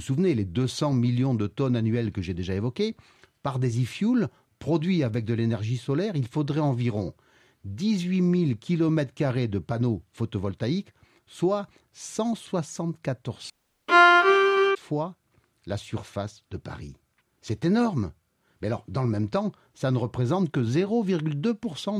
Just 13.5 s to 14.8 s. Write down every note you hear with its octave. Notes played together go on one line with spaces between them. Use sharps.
F4
G4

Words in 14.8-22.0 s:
fois la surface de Paris. C'est énorme. Mais alors, dans le même temps, ça ne représente que 0,2%